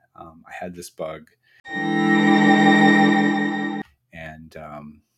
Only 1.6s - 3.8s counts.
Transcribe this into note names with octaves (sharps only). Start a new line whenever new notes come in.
E3 G#3 D4 A4 G5 A#6